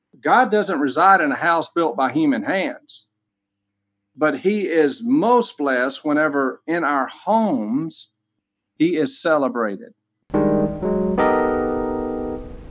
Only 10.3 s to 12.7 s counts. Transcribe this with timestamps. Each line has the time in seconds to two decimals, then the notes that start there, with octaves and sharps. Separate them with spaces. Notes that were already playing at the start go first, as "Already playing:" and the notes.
10.34 D#3 G3 G#3 D4
10.82 F#3 G#3
11.18 B3 D#4 G4 A4 A#4 D#5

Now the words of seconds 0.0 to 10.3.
God doesn't reside in a house built by human hands. But he is most blessed whenever in our homes he is celebrated.